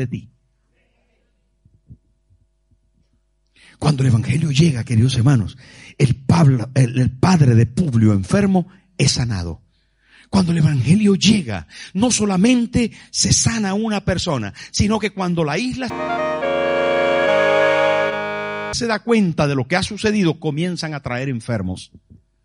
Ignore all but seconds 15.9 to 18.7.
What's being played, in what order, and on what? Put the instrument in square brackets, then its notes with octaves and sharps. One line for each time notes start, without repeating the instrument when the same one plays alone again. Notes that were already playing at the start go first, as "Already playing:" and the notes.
Already playing: [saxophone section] F2 D#3 A#3
D#5
F5
D#5
F2 D#3 A#3 C#5
G#2 D#3 G#3
G#2 D#3 G#3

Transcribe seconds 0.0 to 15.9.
de ti. Cuando el Evangelio llega, queridos hermanos, el, el, padre de Publio enfermo es sanado. Cuando el Evangelio llega, no solamente se sana una persona, sino que cuando la isla